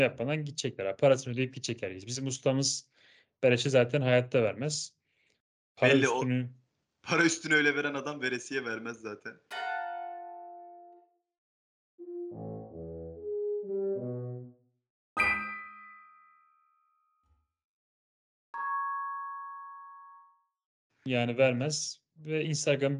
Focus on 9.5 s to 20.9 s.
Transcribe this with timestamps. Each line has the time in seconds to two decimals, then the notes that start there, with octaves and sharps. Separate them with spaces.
9.51 F4 A4 F#5 A#5
11.99 F4
12.31 A1
12.70 E2
13.16 G#4
13.62 G3
13.95 B2
15.17 D#6 G6 B6 D7
18.54 A#5 C#6 G#6